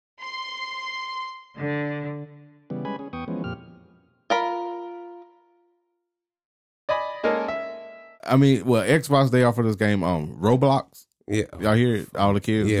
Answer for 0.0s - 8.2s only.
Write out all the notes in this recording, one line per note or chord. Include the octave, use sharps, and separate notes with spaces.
C6
D3
C#3 E3 G3 B3
G3 G#3 C#4 B4 G#5 B5
C#4 G#4
E2 B3 G5 C#6 D#6
E3 F3 G#3 B3 C#4
F2 A#2 G4 F6
F4 A#4 B5
D5 D#5 G#5 B5
G#3 A#3 C#4 D#4 A4 A#4
E5